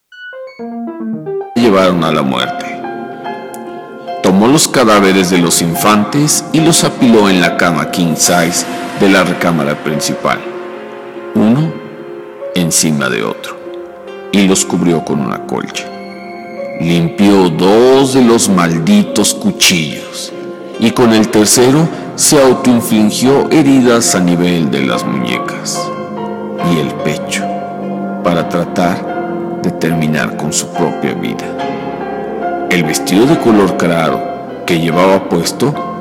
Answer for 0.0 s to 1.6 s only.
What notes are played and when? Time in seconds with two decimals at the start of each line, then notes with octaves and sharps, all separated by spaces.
0.12 F#6
0.33 C5
0.47 C#7
0.59 A#3
0.71 A#3
0.87 E4
1.00 A3
1.13 D#3
1.26 G4
1.41 G5